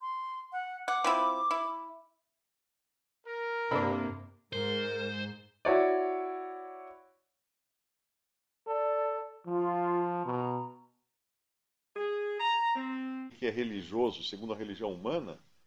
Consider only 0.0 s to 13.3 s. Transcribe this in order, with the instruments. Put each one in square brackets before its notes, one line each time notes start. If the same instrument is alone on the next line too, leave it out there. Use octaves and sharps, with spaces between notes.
[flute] C6
F#5
[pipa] F#5 [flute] D6
[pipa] F3 C4 E4
E4
[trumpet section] A#4
[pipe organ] G2 [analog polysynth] C3 A#3 [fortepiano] D4 A4 B5
[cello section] G#2 [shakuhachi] A#4 [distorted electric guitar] C5
[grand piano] E4 F#4 C#5 D5
[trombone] A4 [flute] D5
[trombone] F3 [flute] F4
[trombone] B2 [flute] A#5
[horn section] G#4
A#5
C4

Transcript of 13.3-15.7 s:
que é religioso, segundo a religião humana,